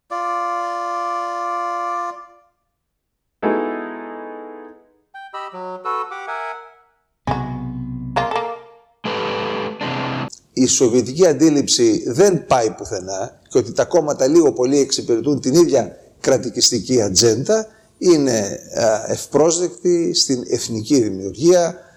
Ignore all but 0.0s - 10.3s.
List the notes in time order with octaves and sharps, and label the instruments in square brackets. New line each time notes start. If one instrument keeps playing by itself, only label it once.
[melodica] F4 D5
[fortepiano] G#3 B3 D#4 E4 F#4 A4
[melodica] G5
G4 D#5 B5 E6
F#3
F#4 A4 B4 E6
G4 F#5 D6
A#4 E5 F#5 G#5
[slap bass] B1 C3 B3 [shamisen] G#3 F#4
[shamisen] G#3 A#3 F4
A#3 A4
[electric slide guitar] G#3 G4 A4 B4
C3 E3 G#3 D4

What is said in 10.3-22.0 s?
η σοβιετική αντίληψη δεν πάει πουθενά και ότι τα κόμματα λίγο πολύ εξυπηρετούν την ίδια κρατικιστική ατζέντα, είναι ευπρόσδεκτοι στην εθνική δημιουργία